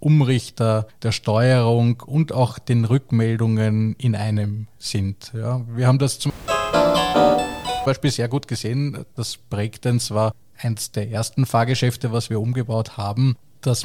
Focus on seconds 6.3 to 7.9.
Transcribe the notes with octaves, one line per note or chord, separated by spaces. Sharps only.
G#4 C5 C#5 E5
E3 F3 A#3 D4 E4 F4
C#5 F#5 A5 B5 C6 D6
D#2 D3 A#3 B3
A5
B4 F#5 B5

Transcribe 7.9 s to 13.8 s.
Beispiel sehr gut gesehen. Das Breakdance war eins der ersten Fahrgeschäfte, was wir umgebaut haben, dass